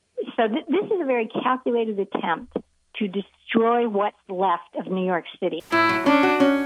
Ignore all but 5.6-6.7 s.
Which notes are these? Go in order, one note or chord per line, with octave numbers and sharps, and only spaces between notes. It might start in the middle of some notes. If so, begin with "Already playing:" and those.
A2 E4
F#3
C#4 D4
F#4
C#4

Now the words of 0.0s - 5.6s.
so th- this is a very calculated attempt to destroy what's left of New York City.